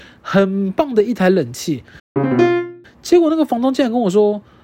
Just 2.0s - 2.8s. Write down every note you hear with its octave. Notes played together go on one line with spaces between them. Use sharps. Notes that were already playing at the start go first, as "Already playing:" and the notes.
C#3
C4
B2
F4